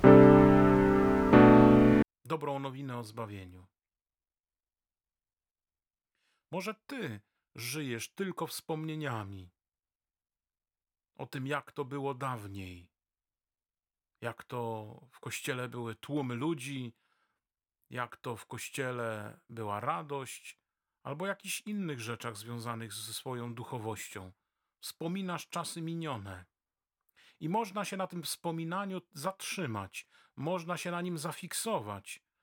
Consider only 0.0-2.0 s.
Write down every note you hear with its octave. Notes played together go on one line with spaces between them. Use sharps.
C3 G3 D4 A4
B2 A3 D4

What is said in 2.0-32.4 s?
dobrą nowinę o zbawieniu. Może ty żyjesz tylko wspomnieniami o tym, jak to było dawniej, jak to w kościele były tłumy ludzi, jak to w kościele była radość, albo jakichś innych rzeczach związanych ze swoją duchowością. Wspominasz czasy minione. I można się na tym wspominaniu zatrzymać, można się na nim zafiksować,